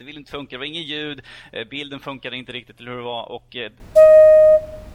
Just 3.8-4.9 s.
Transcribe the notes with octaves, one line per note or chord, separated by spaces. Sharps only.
D#5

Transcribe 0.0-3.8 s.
ville inte funka, det var ingen ljud, eh, bilden funkade inte riktigt eller hur det var och eh,